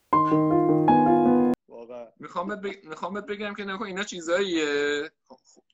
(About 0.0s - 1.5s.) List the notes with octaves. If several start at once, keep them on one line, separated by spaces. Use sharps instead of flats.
D#3 C6
D#3
F4
D#3
B3 G#5
F4
B3